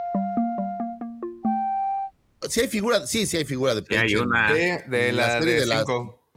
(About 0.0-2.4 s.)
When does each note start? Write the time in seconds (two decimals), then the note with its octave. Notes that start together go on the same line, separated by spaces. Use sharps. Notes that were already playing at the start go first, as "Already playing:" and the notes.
Already playing: F5
0.15 G3
0.37 A#3
0.58 G3
0.80 A#3
1.01 A#3
1.23 F4
1.44 A3 G5